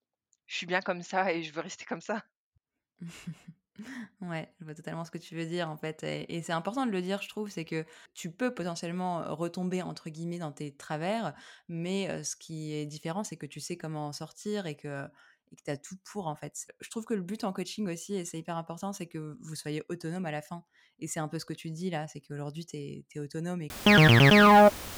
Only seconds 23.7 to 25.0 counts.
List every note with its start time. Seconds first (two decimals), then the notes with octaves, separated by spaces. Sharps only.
23.86 G#3
23.98 D#3
24.09 A#2
24.20 C#3
24.31 G#3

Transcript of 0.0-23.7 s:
Je suis bien comme ça et je veux rester comme ça. Ouais, je vois totalement ce que tu veux dire en fait. Et, c'est important de le dire, je trouve, c'est que tu peux potentiellement retomber entre guillemets dans tes travers, mais euh, ce qui est différent, c'est que tu sais comment en sortir et que et as tout pour en fait. Je trouve que le but en coaching aussi, et c'est hyper important, c'est que vous soyez autonome à la fin. Et c'est un peu ce que tu dis là, c'est qu'aujourd'hui tu es, autonome et